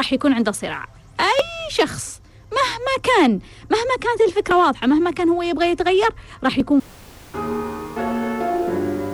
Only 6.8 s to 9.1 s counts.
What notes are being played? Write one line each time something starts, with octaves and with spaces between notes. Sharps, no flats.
D#2 G#4 D#6
A#3 F#4 A4 C#5
D2 F4
G2 F#3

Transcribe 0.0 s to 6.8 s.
راح يكون عنده صراع. أي شخص مهما كان مهما كانت الفكرة واضحة مهما كان هو يبغى يتغير راح يكون